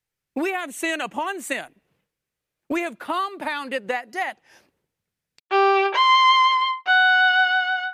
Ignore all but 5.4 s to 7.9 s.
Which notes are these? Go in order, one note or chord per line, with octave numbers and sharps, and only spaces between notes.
G4
C6
F#5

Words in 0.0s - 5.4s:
We have sin upon sin. We have compounded that debt.